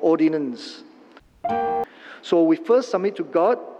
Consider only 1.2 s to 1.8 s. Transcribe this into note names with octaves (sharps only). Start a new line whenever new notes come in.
F5
A#3 G5
G5